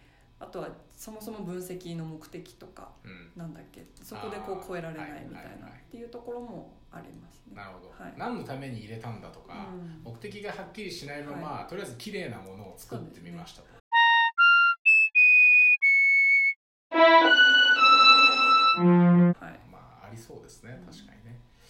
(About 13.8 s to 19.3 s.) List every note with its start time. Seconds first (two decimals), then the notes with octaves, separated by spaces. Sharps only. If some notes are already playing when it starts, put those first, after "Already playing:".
13.92 A#5
14.38 F6
14.86 E7
15.15 D#7
15.82 C#7
16.96 E4
17.30 F#6
17.82 E6
18.78 F3